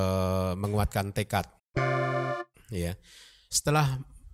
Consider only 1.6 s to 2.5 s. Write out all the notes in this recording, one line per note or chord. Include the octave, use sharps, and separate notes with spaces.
C3 F4 D5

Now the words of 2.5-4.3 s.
ya. Setelah